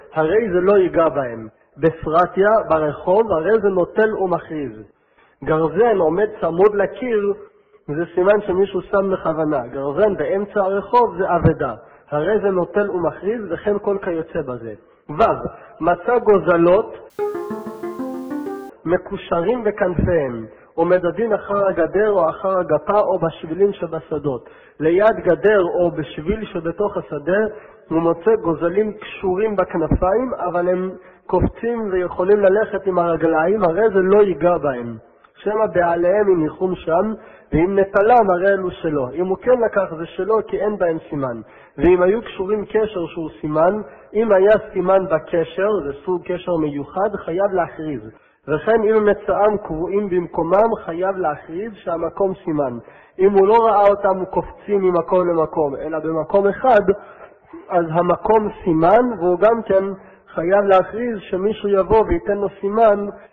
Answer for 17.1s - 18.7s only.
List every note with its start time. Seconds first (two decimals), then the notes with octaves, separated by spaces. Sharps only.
17.19 G#4
17.35 F4
17.50 A3
17.66 A3
17.83 F4
17.99 C4
18.14 F4
18.31 D4
18.46 G4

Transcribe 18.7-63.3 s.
מקושרים בכנפיהם, ומדדים אחר הגדר או אחר הגפה או בשבילים שבשדות. ליד גדר או בשביל שבתוך השדה הוא מוצא גוזלים קשורים בכנפיים, אבל הם קופצים ויכולים ללכת עם הרגליים, הרי זה לא ייגע בהם. שמא בעליהם יניחום שם, ואם נטלם הרי אלו שלו. אם הוא כן לקח זה שלו כי אין בהם סימן. ואם היו קשורים קשר שהוא סימן, אם היה סימן בקשר, זה סוג קשר מיוחד, חייב להכריז. וכן אם מצאם קבועים במקומם, חייב להכריז שהמקום סימן. אם הוא לא ראה אותם קופצים ממקום למקום, אלא במקום אחד, אז המקום סימן, והוא גם כן חייב להכריז שמישהו יבוא וייתן לו סימן